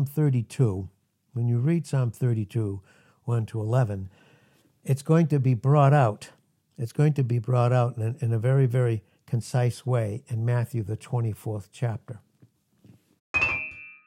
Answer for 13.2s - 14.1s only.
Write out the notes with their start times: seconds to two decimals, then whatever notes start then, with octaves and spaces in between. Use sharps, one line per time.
13.34 D#7
13.41 E7
13.49 D7